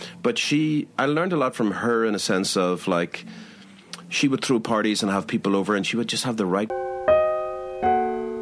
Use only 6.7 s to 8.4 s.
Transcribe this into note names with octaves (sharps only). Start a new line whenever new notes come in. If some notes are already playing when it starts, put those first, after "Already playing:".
Already playing: F#4 C5 G5
D#5
A#3 F#4 A4 F#5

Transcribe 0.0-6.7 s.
but she I learned a lot from her in a sense of like she would throw parties and have people over and she would just have the right